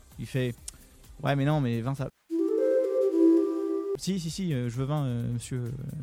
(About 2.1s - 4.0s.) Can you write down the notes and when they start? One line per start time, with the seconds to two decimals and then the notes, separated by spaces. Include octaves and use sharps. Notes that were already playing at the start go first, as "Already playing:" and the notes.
2.30 E4
2.39 G4
2.48 A4
2.58 C5
2.84 G4
3.01 G4
3.11 E4
3.37 G4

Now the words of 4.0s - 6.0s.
Si, si, si, euh, je veux 20, euh, monsieur. euh,